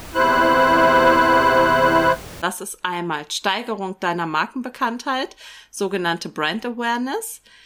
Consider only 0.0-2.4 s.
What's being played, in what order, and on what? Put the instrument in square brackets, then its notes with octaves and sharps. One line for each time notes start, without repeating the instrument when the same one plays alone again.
[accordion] E2 C3 E4 C5 F#6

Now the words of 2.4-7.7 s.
Das ist einmal Steigerung deiner Markenbekanntheit, sogenannte Brand Awareness.